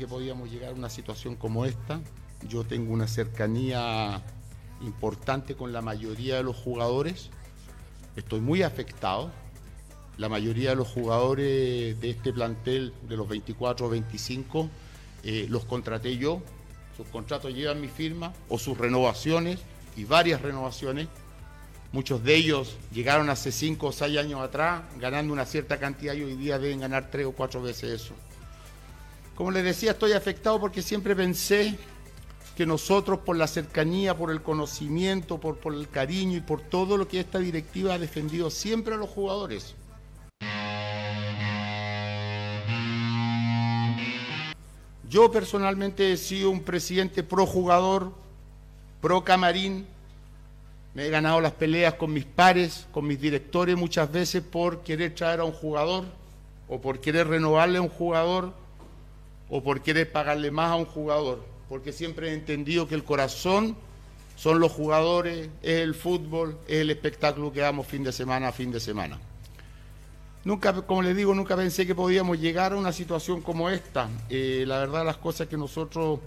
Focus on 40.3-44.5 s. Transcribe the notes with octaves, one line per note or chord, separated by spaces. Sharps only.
G#2
G#2
A#2
B2
D#3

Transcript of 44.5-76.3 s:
Yo personalmente he sido un presidente pro jugador, pro camarín, me he ganado las peleas con mis pares, con mis directores muchas veces por querer traer a un jugador o por querer renovarle a un jugador o por querer pagarle más a un jugador, porque siempre he entendido que el corazón son los jugadores, es el fútbol, es el espectáculo que damos fin de semana a fin de semana. Nunca, como les digo, nunca pensé que podíamos llegar a una situación como esta. Eh, la verdad, las cosas que nosotros